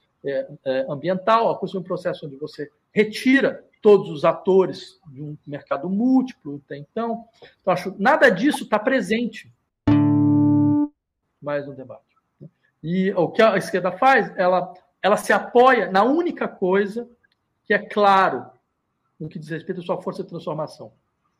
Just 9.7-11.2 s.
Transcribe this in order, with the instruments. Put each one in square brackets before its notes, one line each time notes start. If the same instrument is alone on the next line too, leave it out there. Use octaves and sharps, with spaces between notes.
[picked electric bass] A2 D3 [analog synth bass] D4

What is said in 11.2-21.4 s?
mais no debate. E o que a esquerda faz, ela, ela se apoia na única coisa que é claro no que diz respeito à sua força de transformação,